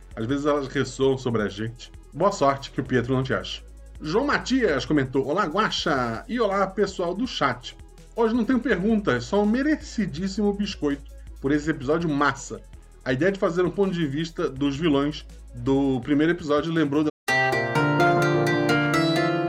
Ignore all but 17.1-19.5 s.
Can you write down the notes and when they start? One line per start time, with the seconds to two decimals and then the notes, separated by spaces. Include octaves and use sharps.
17.28 C3 G4
17.52 A#2 G4
17.75 D3 A#4
17.99 F3 F5
18.16 D3
18.22 G4
18.34 A#2
18.47 G4
18.52 D3
18.69 D3 A#3
18.93 E3 E5
19.16 F3 F4